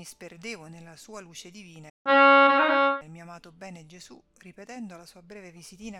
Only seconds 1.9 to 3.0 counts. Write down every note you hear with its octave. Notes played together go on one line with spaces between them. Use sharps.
C#4
C#4
D#4
C#4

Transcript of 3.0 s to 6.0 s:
il mio amato bene Gesù, ripetendo la sua breve visitina,